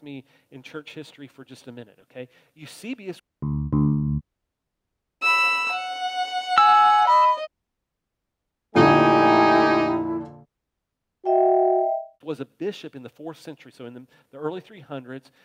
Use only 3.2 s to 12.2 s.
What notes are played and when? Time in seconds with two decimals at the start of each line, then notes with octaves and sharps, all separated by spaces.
3.42 D2
3.73 D2
5.23 B5 E6
5.72 F#5
6.58 G#5 E6
7.07 D#5 B5
8.75 F2 A#2 D3 A3 D#4 E4 G4 G#5
11.25 F#4 D#5 E5 G5